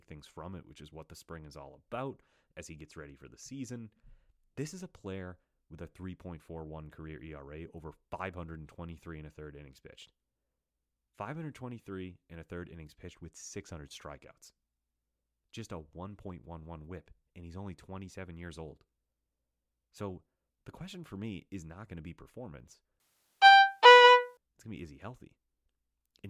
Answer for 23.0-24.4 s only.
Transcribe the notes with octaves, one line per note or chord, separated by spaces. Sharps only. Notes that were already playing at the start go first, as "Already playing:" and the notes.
G5
B4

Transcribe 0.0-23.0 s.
things from it, which is what the spring is all about as he gets ready for the season. This is a player with a 3.41 career ERA over 523 and a third innings pitched. 523 and a third innings pitched with 600 strikeouts. Just a 1.11 whip, and he's only 27 years old. So the question for me is not going to be performance.